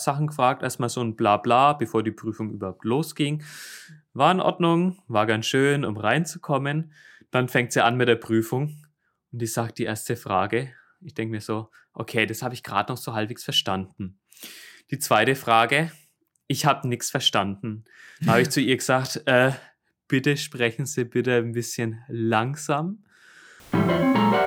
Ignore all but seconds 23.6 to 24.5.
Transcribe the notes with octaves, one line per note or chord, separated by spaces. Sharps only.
G#2 D#3 E3 G3 A3
E2 E3 F4 C5 D5 E5
C4 C#5
A#2 F#3 G#3 A4 A#5
G4 A#4 C5 D5 E5 F#5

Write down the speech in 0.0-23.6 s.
Sachen gefragt. Erstmal so ein Blabla, bevor die Prüfung überhaupt losging. War in Ordnung, war ganz schön, um reinzukommen. Dann fängt sie an mit der Prüfung und die sagt die erste Frage. Ich denke mir so, okay, das habe ich gerade noch so halbwegs verstanden. Die zweite Frage, ich habe nichts verstanden. Da habe ich zu ihr gesagt, äh, bitte sprechen Sie bitte ein bisschen langsam.